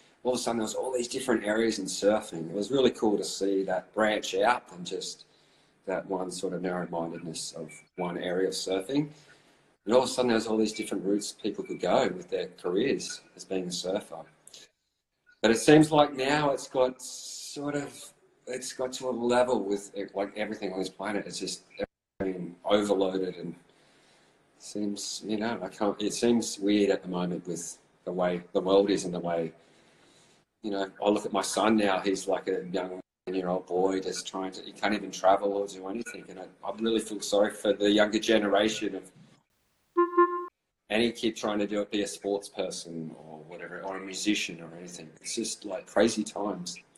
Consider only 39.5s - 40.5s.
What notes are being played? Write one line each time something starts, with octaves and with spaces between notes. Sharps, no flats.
F4
F4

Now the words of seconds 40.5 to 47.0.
any kid trying to do it, be a sports person or whatever, or a musician or anything. It's just like crazy times.